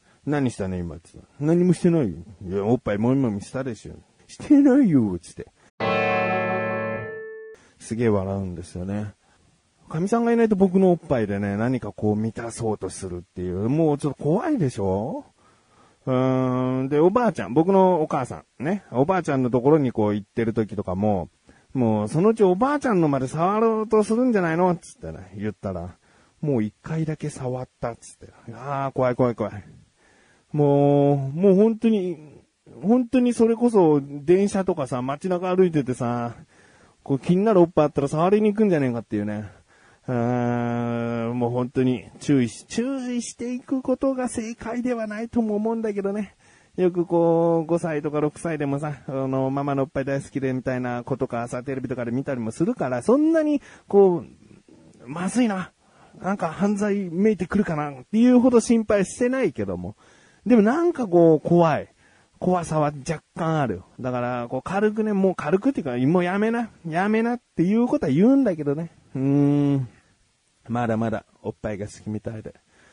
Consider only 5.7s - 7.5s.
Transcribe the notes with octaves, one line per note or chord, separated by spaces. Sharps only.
A2 D#3 F#3 A3 C#5 C6